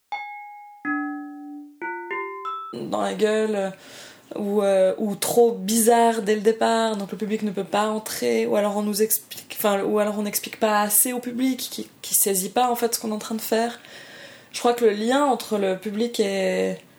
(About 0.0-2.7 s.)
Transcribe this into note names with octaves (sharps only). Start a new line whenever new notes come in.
G#5
D4
F4
G4
E6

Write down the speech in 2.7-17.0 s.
dans la gueule, ou, euh, ou trop bizarre dès le départ, donc le public ne peut pas entrer, ou alors on nous explique, enfin, ou alors on n'explique pas assez au public, qui, qui saisit pas en fait ce qu'on est en train de faire. Je crois que le lien entre le public et,